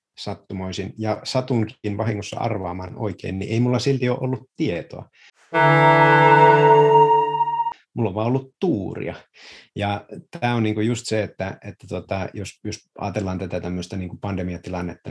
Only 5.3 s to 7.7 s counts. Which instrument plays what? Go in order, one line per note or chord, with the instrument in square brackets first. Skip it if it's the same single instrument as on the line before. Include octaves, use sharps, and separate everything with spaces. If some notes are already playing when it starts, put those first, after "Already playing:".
[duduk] D3 [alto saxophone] E3 [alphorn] A4 [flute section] A#5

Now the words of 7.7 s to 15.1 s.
Mulla on vaan ollut tuuria. Ja tämä on niinku just se, että, että tota, jos, jos ajatellaan tätä tämmöistä niinku pandemiatilannetta,